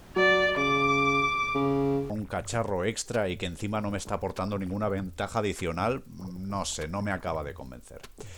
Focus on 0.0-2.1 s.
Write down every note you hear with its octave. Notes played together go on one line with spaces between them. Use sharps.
F#3 D5
C#3 D6
C#3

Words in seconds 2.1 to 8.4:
un cacharro extra y que encima no me está aportando ninguna ventaja adicional, no sé, no me acaba de convencer.